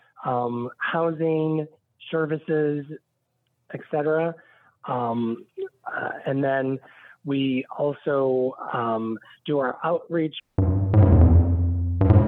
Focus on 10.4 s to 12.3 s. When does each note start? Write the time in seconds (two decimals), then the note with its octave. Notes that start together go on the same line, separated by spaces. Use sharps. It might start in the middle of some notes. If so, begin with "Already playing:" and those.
10.58 G2
10.93 A2
11.02 G2
11.12 E2
11.21 F2
12.01 G2
12.10 A2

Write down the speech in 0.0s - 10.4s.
um, housing, services, etc. Um, uh, and then we also um, do our outreach